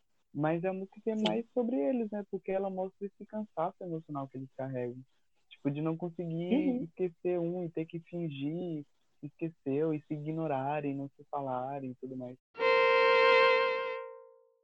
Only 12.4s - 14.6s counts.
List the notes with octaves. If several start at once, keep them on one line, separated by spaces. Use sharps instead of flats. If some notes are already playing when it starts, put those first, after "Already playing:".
A#4 C5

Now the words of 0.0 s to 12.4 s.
Mas é a música que é mais sobre eles, né? Porque ela mostra esse cansaço emocional que eles carregam. Tipo, de não conseguir uhum. esquecer um e ter que fingir esqueceu e se ignorarem, não se falarem e tudo mais.